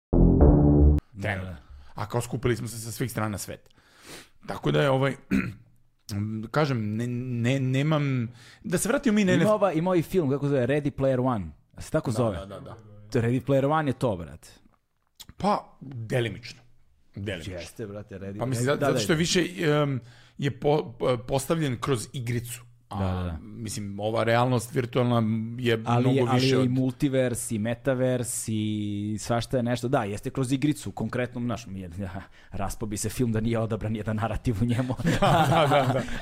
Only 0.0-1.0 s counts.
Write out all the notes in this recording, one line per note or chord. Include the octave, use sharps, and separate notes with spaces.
F1
D2